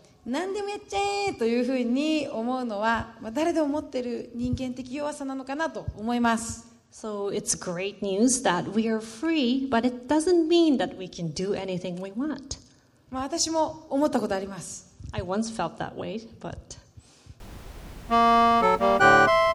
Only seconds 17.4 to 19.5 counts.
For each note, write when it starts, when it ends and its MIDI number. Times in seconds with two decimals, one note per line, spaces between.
18.10 18.61 58
18.62 18.75 54
18.62 18.75 69
18.80 18.97 55
18.80 18.97 58
19.00 19.26 45
19.00 19.26 50
19.00 19.26 67
19.00 19.26 79
19.00 19.26 90
19.27 19.52 76
19.27 19.52 84